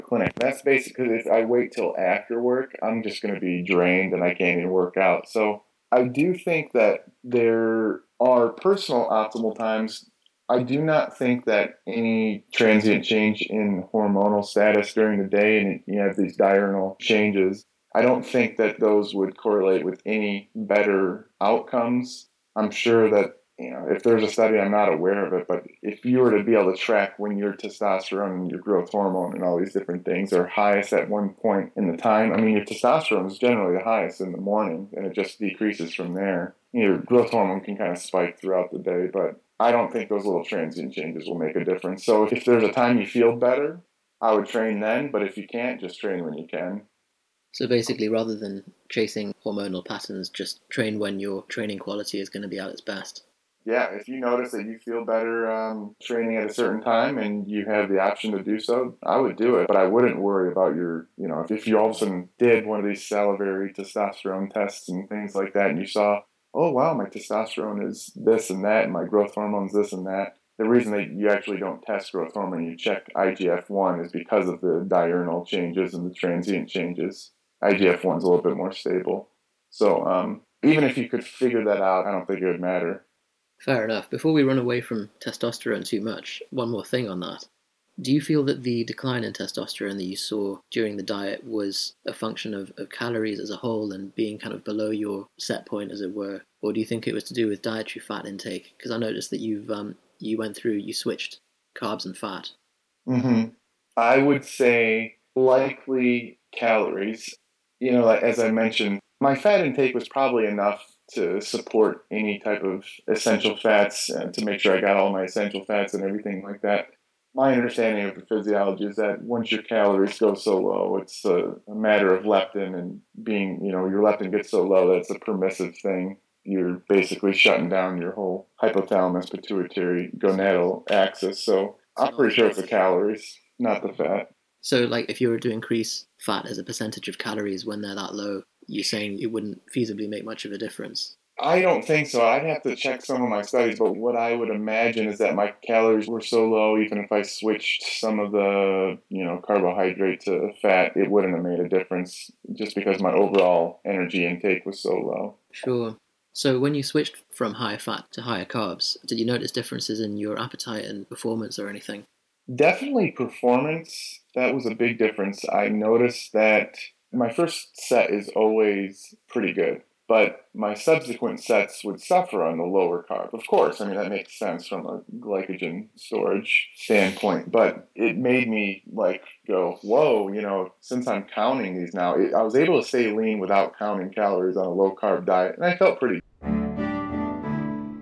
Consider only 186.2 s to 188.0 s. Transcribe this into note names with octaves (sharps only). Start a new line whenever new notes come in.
D2 D3 F#3 A3
A2 G3 D4 G4
E2 B2 A3 D4
D2 D3 A3 E4